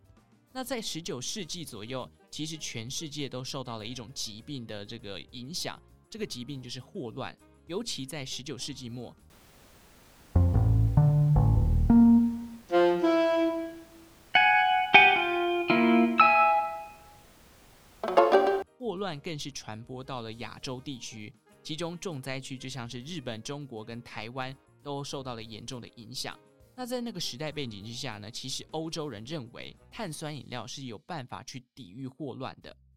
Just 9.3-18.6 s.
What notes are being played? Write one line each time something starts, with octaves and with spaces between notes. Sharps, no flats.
F2
A1
D3
A1
D#1
A#3
F3
E4
F#5 G#5
G4 F#5 G#5
F4
A#3 E4 F4
E5 G#5 E6
F#3 A3
F4 A4 C#5
D4 G4 D5
G4